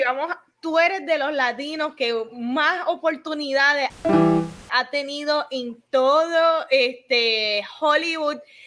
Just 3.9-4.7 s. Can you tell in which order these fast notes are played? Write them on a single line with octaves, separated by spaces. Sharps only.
E4 G3 E3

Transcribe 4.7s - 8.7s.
ha tenido en todo este Hollywood.